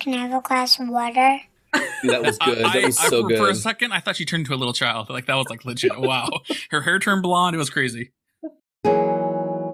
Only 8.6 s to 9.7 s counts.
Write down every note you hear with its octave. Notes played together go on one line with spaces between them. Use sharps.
E3 F#3 A#3 D#4 G#4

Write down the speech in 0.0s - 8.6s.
Can I have a glass of water? That was good. I, That was I- so for, good. For a second, I thought she turned into a little child. Like that was like legit. Wow. Her hair turned blonde. It was crazy.